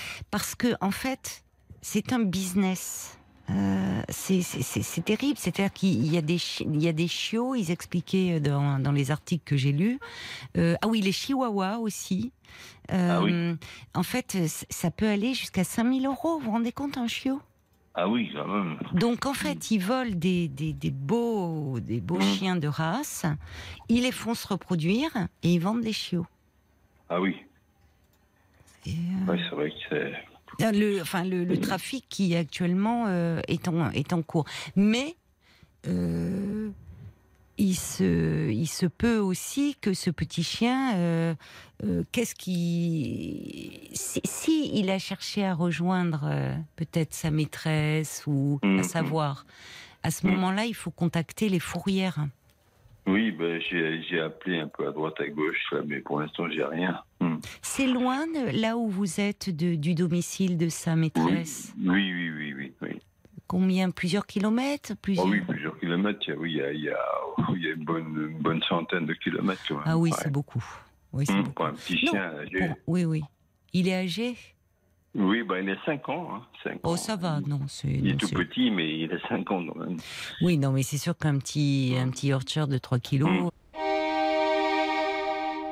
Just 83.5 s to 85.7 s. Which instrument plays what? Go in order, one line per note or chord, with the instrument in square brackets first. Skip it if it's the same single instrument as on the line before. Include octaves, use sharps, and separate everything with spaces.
[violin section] D#4 G4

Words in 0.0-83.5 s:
parce que en fait, c'est un business. Euh, c'est- terrible. C'est-à-dire qu'il y a des il y a des chiots. Ils expliquaient dans, dans les articles que j'ai lus. Euh, ah oui, les chihuahuas aussi. Euh, Ah oui. En fait, ça peut aller jusqu'à 5000 euros. Vous vous rendez compte un chiot? Ah oui, quand même. Donc en fait, ils volent des, des, des beaux des beaux Mhm. chiens de race. Ils les font se reproduire et ils vendent les chiots. Ah oui. Euh, Ouais, c'est vrai que c'est. Euh, Le, enfin, le, le trafic qui actuellement euh, est, en, est en cours. Mais euh, il, se, il se peut aussi que ce petit chien, euh, euh, qu'est-ce qui. Si, si il a cherché à rejoindre euh, peut-être sa maîtresse ou à Mhm. savoir, à ce Mhm. moment-là, il faut contacter les fourrières. Oui, ben, j'ai appelé un peu à droite, à gauche, là, mais pour l'instant, j'ai rien. Hum. C'est loin de là où vous êtes de- du domicile de sa maîtresse? oui, oui, oui, oui. oui. Combien? Plusieurs kilomètres? Plusieurs... oui, plusieurs? kilomètres. il y a- Oui, il y a, il y a, il y a une, bonne, une bonne centaine de kilomètres. quand même. Ah oui, Ouais. c'est beaucoup. Oui, Hum, beaucoup. pour un petit Non, chien. âgé. Bon, oui, oui. Il est âgé? Oui, ben, il a 5 ans. Hein, Oh, ans. ça va, non. c'est- Il non, est tout c'est- petit, mais il a 5 ans quand même. Oui, non, mais c'est sûr qu'un petit, un petit Yorkshire de 3 kilos, Mm.